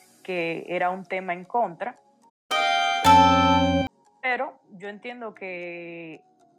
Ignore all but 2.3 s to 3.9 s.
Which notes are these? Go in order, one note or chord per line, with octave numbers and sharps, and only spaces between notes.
D#5 F5 G5
F2 C4 C#4 A4 G5 A5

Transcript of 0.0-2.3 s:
era un tema en contra,